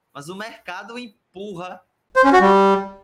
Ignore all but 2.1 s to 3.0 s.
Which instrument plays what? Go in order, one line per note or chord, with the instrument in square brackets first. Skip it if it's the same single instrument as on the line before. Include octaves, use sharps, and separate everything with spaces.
[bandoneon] C5
C#4
F#4
G3